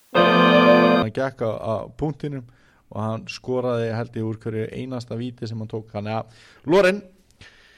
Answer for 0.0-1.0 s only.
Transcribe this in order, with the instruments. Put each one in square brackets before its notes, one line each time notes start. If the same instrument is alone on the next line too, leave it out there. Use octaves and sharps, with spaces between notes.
[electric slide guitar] F3 A3 C5 [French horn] B3 [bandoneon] F4 D#6 G6 [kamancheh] D5